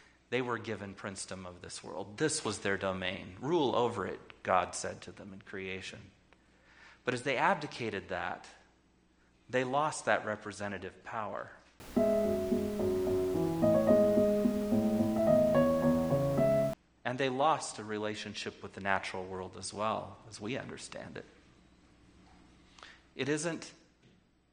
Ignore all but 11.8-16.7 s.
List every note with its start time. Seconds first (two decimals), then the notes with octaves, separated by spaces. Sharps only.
11.96 G#3 E5
12.25 F#2
12.51 G#3
12.79 F#2
13.07 F#2
13.34 E3
13.62 A2 D#5
13.74 C#5
13.87 G#3 D#5
14.17 G#3
14.45 G#3
14.72 A2
14.99 A2
15.16 E5
15.27 E2 D#5
15.55 E2 C#5
15.82 E2 C#5
16.10 C#3 C#5
16.37 G#3 E5